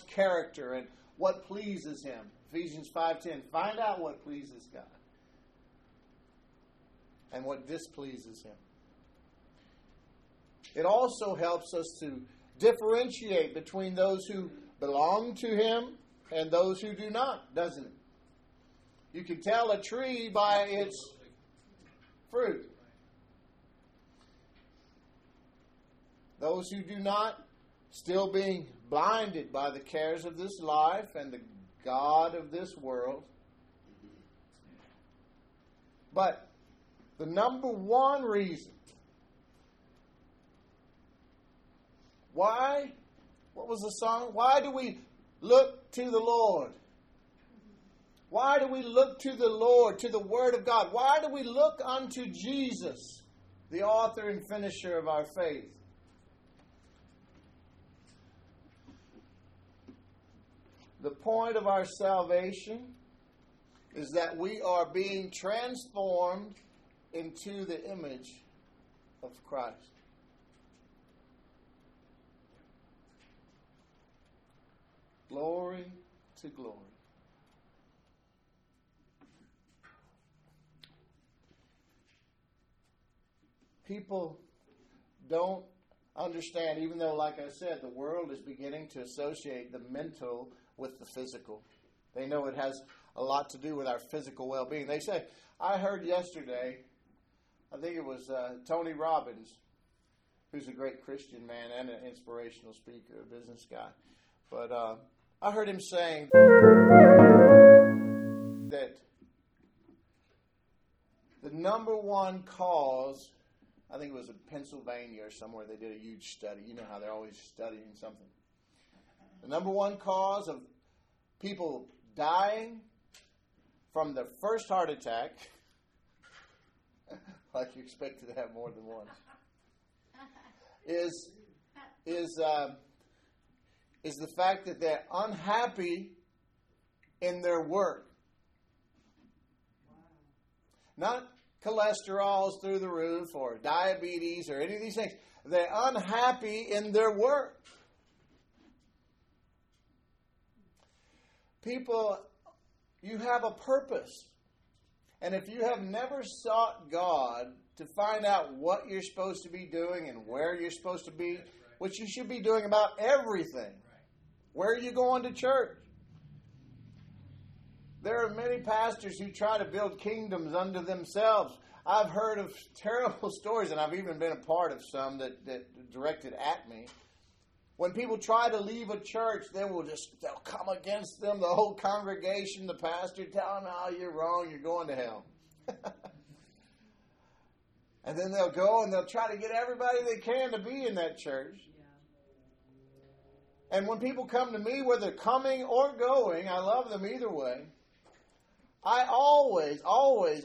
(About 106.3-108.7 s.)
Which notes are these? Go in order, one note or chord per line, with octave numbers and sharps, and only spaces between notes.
A2 F#3 A3 C5
A#4
A2 F#3 A3 A4
A#4
A2 F#3 A#3 D#4 F5
D#5
C5
C#5
A2 F#3 A#3 D#4 A#4
A4
C5
A2 A3 C#4 C#5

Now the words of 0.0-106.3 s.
character and what pleases him. Ephesians 5.10 find out what pleases god and what displeases him. It also helps us to differentiate between those who belong to him and those who do not, doesn't it? You can tell a tree by its fruit. Those who do not, still being blinded by the cares of this life and the God of this world. But the number one reason why, what was the song? Why do we look to the Lord? Why do we look to the Lord, to the Word of God? Why do we look unto Jesus, the author and finisher of our faith? The point of our salvation is that we are being transformed into the image of Christ. Glory to glory. People don't understand, even though, like I said, the world is beginning to associate the mental with the physical. They know it has a lot to do with our physical well being. They say, I heard yesterday, I think it was uh, Tony Robbins, who's a great Christian man and an inspirational speaker, a business guy. But uh, I heard him saying